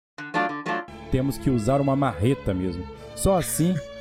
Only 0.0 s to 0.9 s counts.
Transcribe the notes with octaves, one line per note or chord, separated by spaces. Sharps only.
D3
F#3 A3 D4 F4
D3
F#3 A3 D4 F4